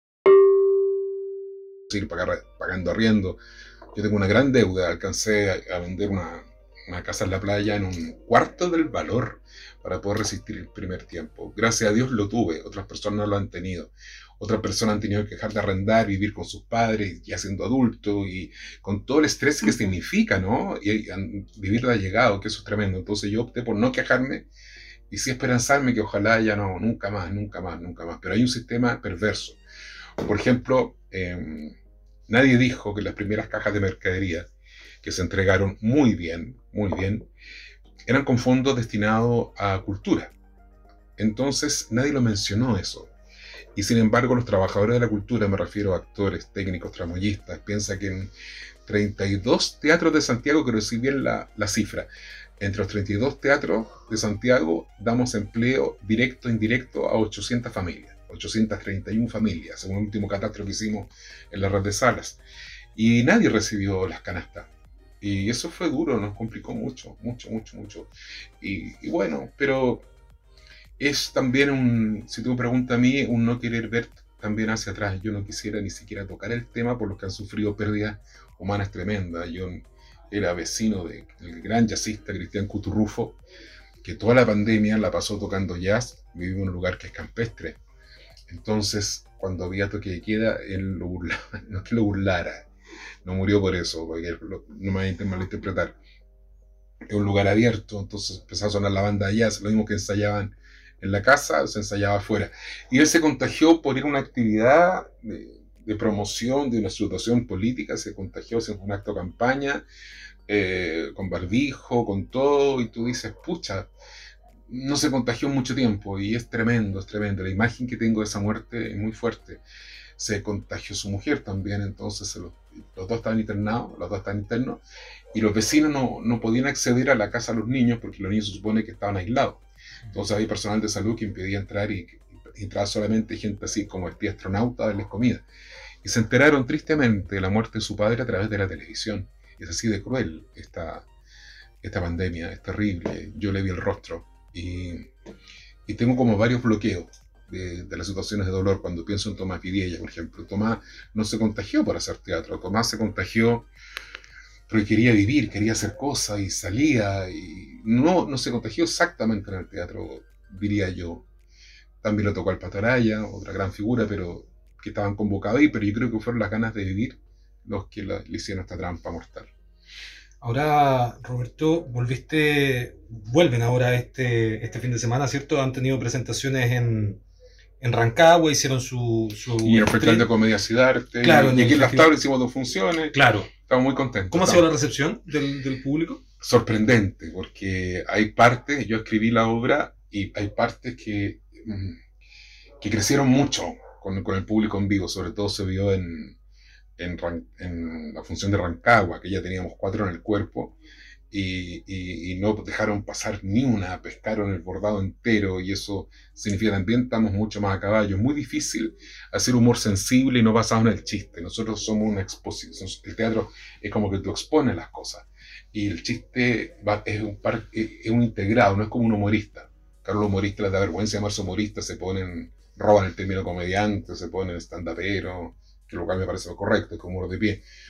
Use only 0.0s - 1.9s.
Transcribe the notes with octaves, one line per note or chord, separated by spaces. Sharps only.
G4